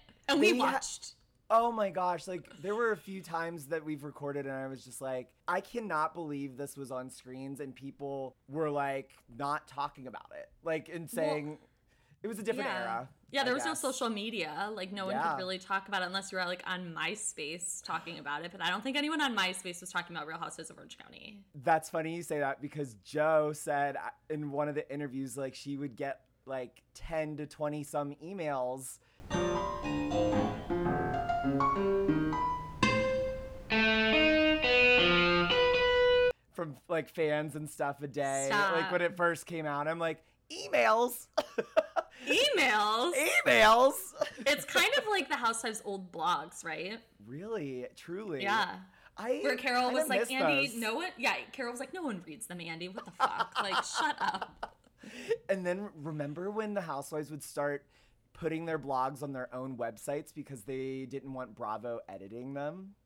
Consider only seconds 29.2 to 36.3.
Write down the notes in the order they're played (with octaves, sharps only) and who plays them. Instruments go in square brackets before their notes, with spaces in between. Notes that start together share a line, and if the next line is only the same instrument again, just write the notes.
[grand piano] D#1 F3 [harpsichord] C#5 D5 A#5
[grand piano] B5 C6
[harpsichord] D2 G#5 A#5
[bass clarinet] G#2 [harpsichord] F3 A#3 E4
[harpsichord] A1 G#3 [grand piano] F2 A2
[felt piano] F3
D#1
F5
F5
C#3
C#6
G3
D#3
B5
[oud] C5
[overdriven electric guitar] A3
D#4
B3
F3
B4
B4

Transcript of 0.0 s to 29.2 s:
and we they ha- watched. oh my gosh! Like, there were a few times that we've recorded, and I was just like, I cannot believe this was on screens, and people were like not talking about it, like, and saying it was a different yeah. era. Yeah, I there was no social media. Like no one Yeah. could really talk about it unless you were like on MySpace talking about it. But I don't think anyone on MySpace was talking about Real Housewives of Orange County. That's funny you say that because Joe said uh, in one of the interviews like she would get like 10 to 20 some emails